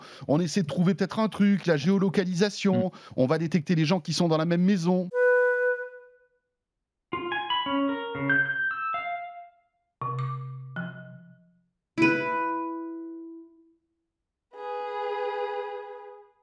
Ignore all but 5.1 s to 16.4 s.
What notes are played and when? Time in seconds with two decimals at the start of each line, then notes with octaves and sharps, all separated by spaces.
5.12 B4
7.13 F4
7.32 G#5
7.50 B5
7.66 C#4
7.89 A#4
8.15 C#3
8.30 G6
8.46 G6
8.71 E6
8.94 F5
10.02 C3
10.19 D6
10.76 F3
11.98 E4 B4
14.56 G#4 B4